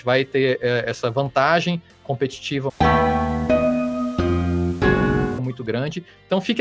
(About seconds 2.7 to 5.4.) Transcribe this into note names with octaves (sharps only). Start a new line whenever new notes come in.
D#2 A3 B3 G5
B3 D#5
F2 F3
F#1 B1 F#2 G#3 F#4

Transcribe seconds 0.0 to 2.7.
vai ter é, essa vantagem competitiva